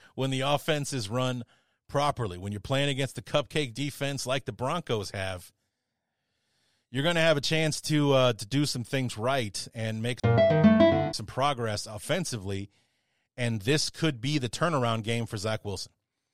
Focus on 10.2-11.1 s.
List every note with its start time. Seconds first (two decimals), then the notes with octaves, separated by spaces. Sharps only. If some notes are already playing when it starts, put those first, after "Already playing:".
10.24 A#2
10.38 E5
10.50 D#3
10.64 A3
10.80 E4
10.92 D3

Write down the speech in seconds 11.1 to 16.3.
some progress offensively. And this could be the turnaround game for Zach Wilson.